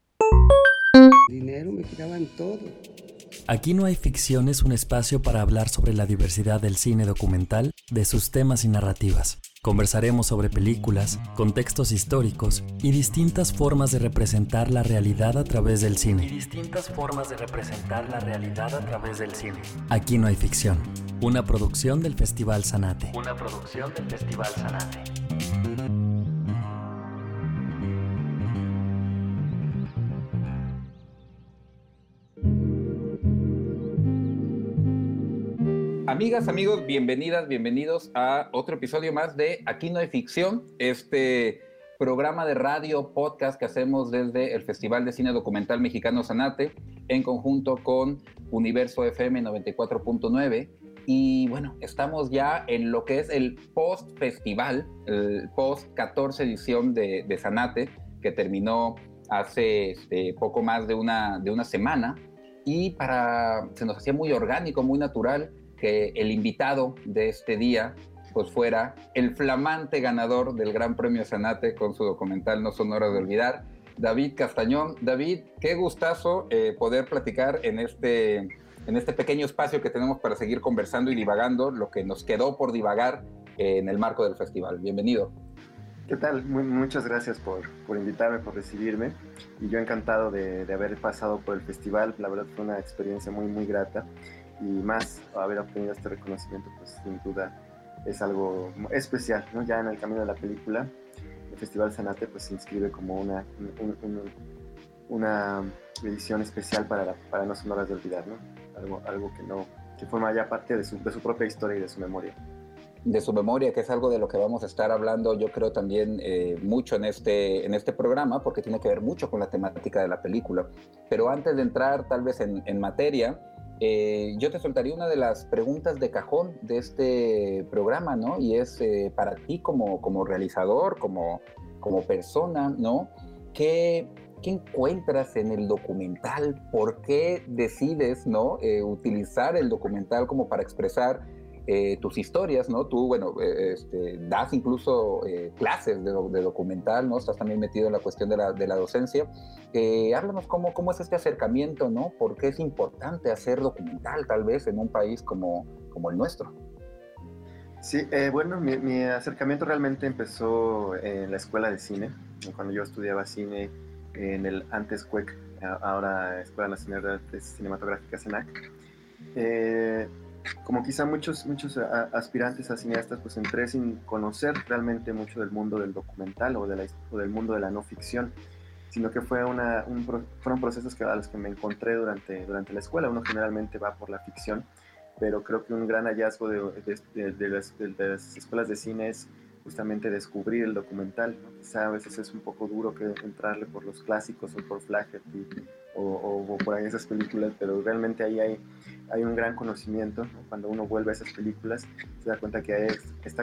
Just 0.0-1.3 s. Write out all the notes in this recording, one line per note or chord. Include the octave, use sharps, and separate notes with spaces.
A4
B1
C#5
G6
C4
C#6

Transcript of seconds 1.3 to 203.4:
dinero, me quitaban todo. Aquí no hay ficción es un espacio para hablar sobre la diversidad del cine documental, de sus temas y narrativas. Conversaremos sobre películas, contextos históricos y distintas formas de representar la realidad a través del cine. Y distintas formas de representar la realidad a través del cine. Aquí no hay ficción. Una producción del Festival Sanate. Una producción del Festival Sanate. Amigas, amigos, bienvenidas, bienvenidos a otro episodio más de Aquí no hay ficción, este programa de radio podcast que hacemos desde el Festival de Cine Documental Mexicano Sanate en conjunto con Universo FM 94.9 y bueno, estamos ya en lo que es el post festival, el post 14 edición de, de Sanate que terminó hace este, poco más de una, de una semana. Y para se nos hacía muy orgánico, muy natural que el invitado de este día pues fuera el flamante ganador del Gran Premio Sanate con su documental No son horas de olvidar, David Castañón. David, qué gustazo eh, poder platicar en este, en este pequeño espacio que tenemos para seguir conversando y divagando lo que nos quedó por divagar eh, en el marco del festival. Bienvenido. ¿Qué tal? Muchas gracias por, por, invitarme, por recibirme. Y yo encantado de, de haber pasado por el festival. La verdad fue una experiencia muy, muy grata y más haber obtenido este reconocimiento, pues sin duda es algo especial, ¿no? Ya en el camino de la película, el Festival Sanate pues se inscribe como una, una, edición especial para, para No Son de Olvidar, ¿no? Algo, algo que no, que forma ya parte de su, de su propia historia y de su memoria de su memoria, que es algo de lo que vamos a estar hablando, yo creo también eh, mucho en este, en este programa, porque tiene que ver mucho con la temática de la película. Pero antes de entrar tal vez en, en materia, eh, yo te soltaría una de las preguntas de cajón de este programa, ¿no? Y es eh, para ti como, como realizador, como, como persona, ¿no? ¿Qué, ¿Qué encuentras en el documental? ¿Por qué decides, ¿no? Eh, utilizar el documental como para expresar eh, tus historias, ¿no? Tú, bueno, eh, este, das incluso eh, clases de, documental, ¿no? Estás también metido en la cuestión de la, docencia. háblanos cómo, cómo es este acercamiento, ¿no? ¿Por qué es importante hacer documental, tal vez, en un país como, como el nuestro? Sí, bueno, mi, mi, acercamiento realmente empezó en la escuela de cine, cuando yo estudiaba cine en el antes CUEC, ahora Escuela Nacional de Artes Cinematográficas. Eh, como quizá muchos, muchos aspirantes a cineastas, pues entré sin conocer realmente mucho del mundo del documental o, de del mundo de la no ficción, sino que fue un, fueron procesos que, a los que me encontré durante, durante la escuela. Uno generalmente va por la ficción, pero creo que un gran hallazgo de, de, de las, las, escuelas de cine es justamente descubrir el documental. ¿no? Quizá a veces es un poco duro que entrarle por los clásicos o por Flaherty o, o, por ahí esas películas, pero realmente ahí hay, hay un gran conocimiento. ¿no? Cuando uno vuelve a esas películas, se da cuenta que está